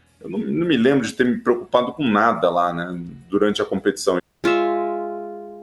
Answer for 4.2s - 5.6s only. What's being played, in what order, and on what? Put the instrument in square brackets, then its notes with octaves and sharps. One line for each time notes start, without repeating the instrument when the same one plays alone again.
[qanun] G#3 F4 C#5 E5